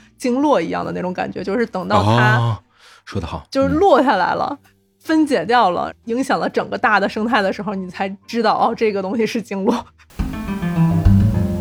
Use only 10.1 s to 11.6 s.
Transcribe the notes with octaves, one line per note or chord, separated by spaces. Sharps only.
C4
A3
G3
F3
E3
G2
G2
A2
F2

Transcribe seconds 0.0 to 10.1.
经络一样的那种感觉，就是等到它哦，说得好，就是落下来了。分解掉了，影响了整个大的生态的时候，你才知道哦，这个东西是经络，